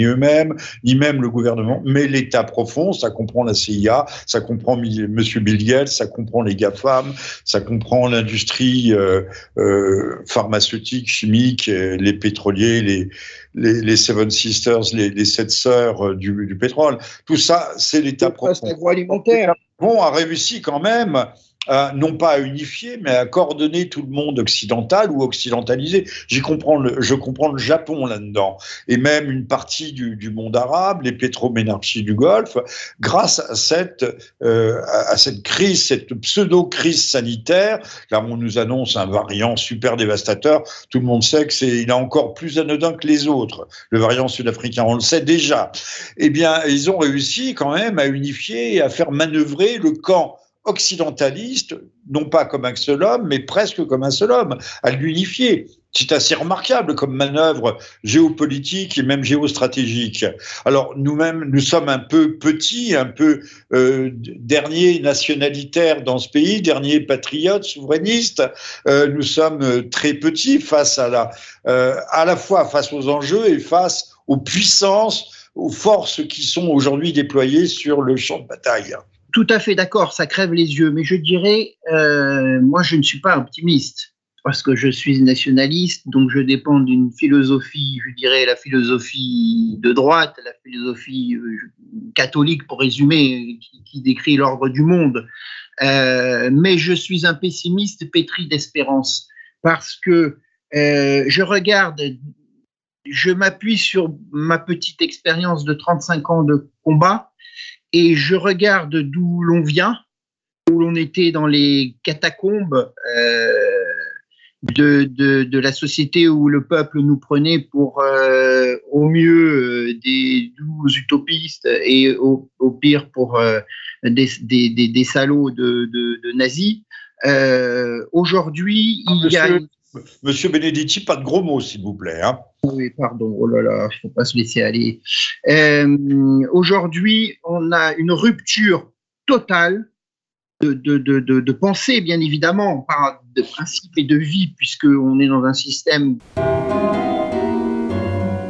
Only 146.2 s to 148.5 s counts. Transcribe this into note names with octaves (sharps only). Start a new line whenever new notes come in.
C3 E3 G4 A#4
G3 G#3 C4 C#4 F4
B3 C4 E4 D#5 F5
A#3 E4 F#4 G4
G2 F4 C#5
F#3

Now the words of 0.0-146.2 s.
eux-mêmes, ni même le gouvernement, mais l'État profond, ça comprend la CIA, ça comprend M. Bill Gates, ça comprend les GAFAM, ça comprend l'industrie euh, euh, pharmaceutique, chimique, les pétroliers, les, les, les Seven Sisters, les, les sept sœurs euh, du, du, pétrole. Tout ça, c'est l'État profond. agroalimentaire. Bon, a réussi quand même non pas à unifier, mais à coordonner tout le monde occidental ou occidentalisé. J'y comprends je comprends le Japon là-dedans, et même une partie du, du monde arabe, les pétroménarchies du Golfe, grâce à cette, euh, à cette crise, cette pseudo-crise sanitaire. Là, on nous annonce un variant super dévastateur. Tout le monde sait que c'est, il est encore plus anodin que les autres. Le variant sud-africain, on le sait déjà. Eh bien, ils ont réussi quand même à unifier et à faire manœuvrer le camp occidentaliste, non pas comme un seul homme, mais presque comme un seul homme, à l'unifier. C'est assez remarquable comme manœuvre géopolitique et même géostratégique. Alors nous-mêmes, nous sommes un peu petits, un peu euh, derniers nationalitaires dans ce pays, derniers patriotes, souverainistes. Euh, nous sommes très petits face à la, euh, à la fois face aux enjeux et face aux puissances, aux forces qui sont aujourd'hui déployées sur le champ de bataille tout à fait d'accord, ça crève les yeux, mais je dirais, euh, moi je ne suis pas optimiste parce que je suis nationaliste, donc je dépends d'une philosophie, je dirais la philosophie de droite, la philosophie euh, catholique pour résumer, qui, décrit l'ordre du monde. Euh, mais je suis un pessimiste pétri d'espérance parce que je regarde, je m'appuie sur ma petite expérience de 35 ans de combat et je regarde d'où l'on vient, où l'on était dans les catacombes euh, de, de, de, la société où le peuple nous prenait pour euh, au mieux euh, des doux utopistes et au, au pire pour euh, des, des, des, des, salauds de, de nazis. Aujourd'hui, il y a Monsieur Benedetti, pas de gros mots, s'il vous plaît. Hein. Oui, pardon. Oh là là, il ne faut pas se laisser aller. Euh, Aujourd'hui, on a une rupture totale de, de, de, de, pensée, bien évidemment, pas de principe et de vie, puisqu'on est dans un système